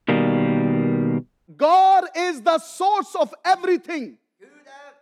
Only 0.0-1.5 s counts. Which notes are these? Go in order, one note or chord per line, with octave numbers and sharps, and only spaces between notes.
B2 D#3 G3 A#3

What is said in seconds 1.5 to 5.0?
God is the source of everything. Er